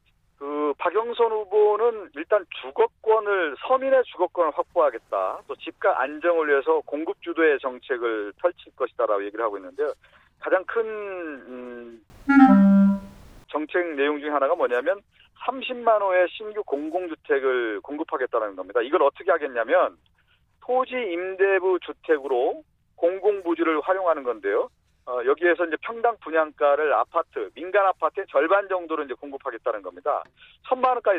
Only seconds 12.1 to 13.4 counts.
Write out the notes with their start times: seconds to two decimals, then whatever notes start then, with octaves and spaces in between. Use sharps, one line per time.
12.29 C#4
12.38 C4
12.48 G3